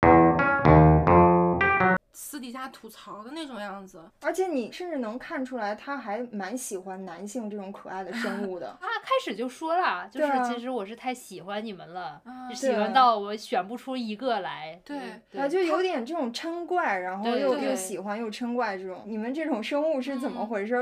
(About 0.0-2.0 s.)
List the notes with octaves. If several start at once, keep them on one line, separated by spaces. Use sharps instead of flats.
E2
C#4
D#2
F2
G4
F#3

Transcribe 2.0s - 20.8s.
私底下吐槽的那种样子。而且你甚至能看出来，他还蛮喜欢男性这种可爱的生 物的。他开始就说了，就是其实我是太喜欢你们了，啊就喜欢到我选不出一个来。对对啊，就有点这种嗔怪，然后又又喜欢又嗔怪这种，你们这种生物是怎么嗯回事？